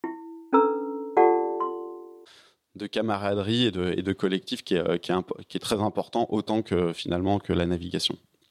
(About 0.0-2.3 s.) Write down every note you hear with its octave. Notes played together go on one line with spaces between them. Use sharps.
E4
C#4 D4 A4 B4 A#5 E6
F4 G4 A4 D5 F#5 A5
C6